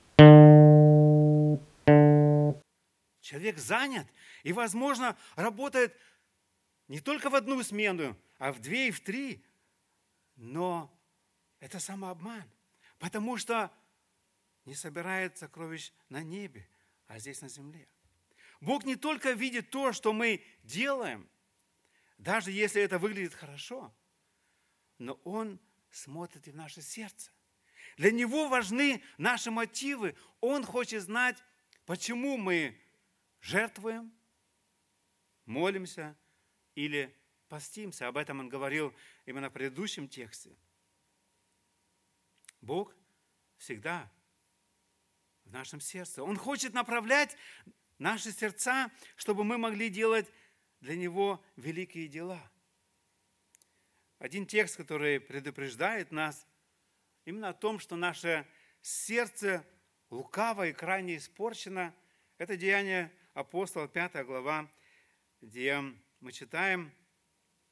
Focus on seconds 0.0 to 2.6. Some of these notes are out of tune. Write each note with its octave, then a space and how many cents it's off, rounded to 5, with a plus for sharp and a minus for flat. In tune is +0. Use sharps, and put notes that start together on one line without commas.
D3 +45
D3 +10